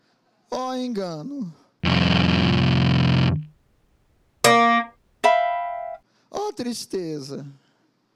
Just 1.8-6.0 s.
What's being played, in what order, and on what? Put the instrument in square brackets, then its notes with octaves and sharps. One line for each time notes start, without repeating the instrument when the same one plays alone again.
[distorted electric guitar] C2 F2
[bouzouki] A#3
[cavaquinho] E5 F5 G5 B5